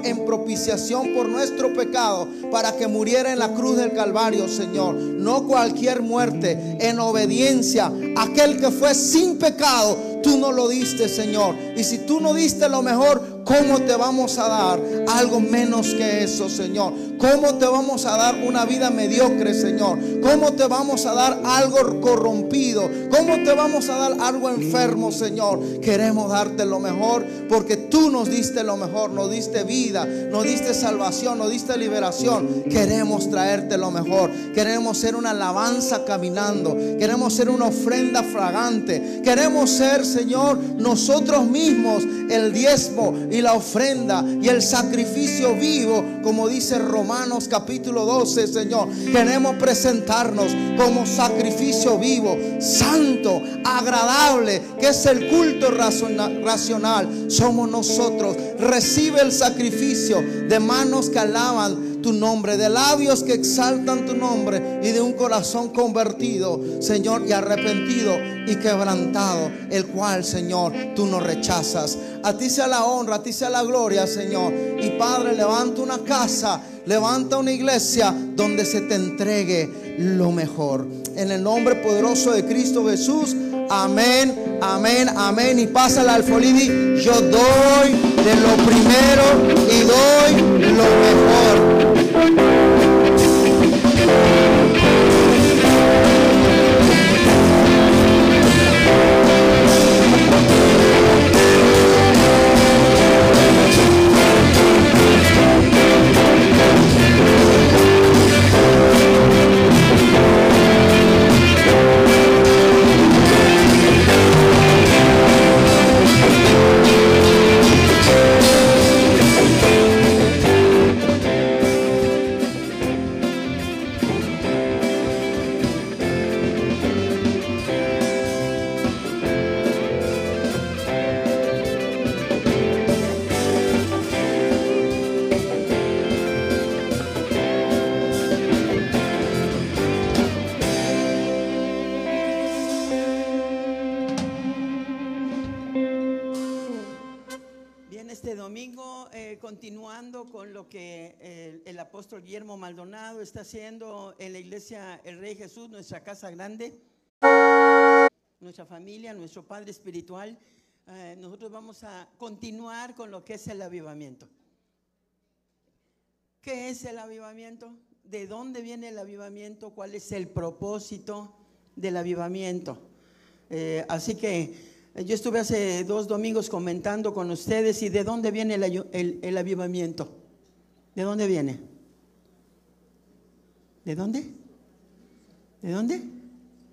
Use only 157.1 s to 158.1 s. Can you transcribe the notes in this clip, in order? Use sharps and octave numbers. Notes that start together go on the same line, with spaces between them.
C#4 A#4 F#5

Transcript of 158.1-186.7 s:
nuestra familia, nuestro Padre espiritual. eh, nosotros vamos a continuar con lo que es el avivamiento. ¿Qué es el avivamiento? ¿De dónde viene el avivamiento? ¿Cuál es el propósito del avivamiento? Eh, así que eh, yo estuve hace dos domingos comentando con ustedes y de dónde viene el- el avivamiento. ¿De dónde viene? ¿De dónde? ¿De dónde?